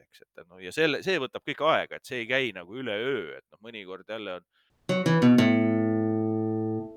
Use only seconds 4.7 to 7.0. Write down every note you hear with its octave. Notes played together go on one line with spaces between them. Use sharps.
F#3
E3
B2
A2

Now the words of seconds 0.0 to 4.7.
eks, et noh, ja selle, see võtab kõik aega, et see ei käi nagu üleöö, et noh, mõnikord jälle on,